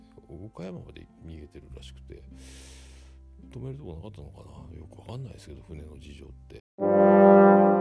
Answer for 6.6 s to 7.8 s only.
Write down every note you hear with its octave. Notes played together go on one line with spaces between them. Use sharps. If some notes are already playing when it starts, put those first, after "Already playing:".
G2 F3 G3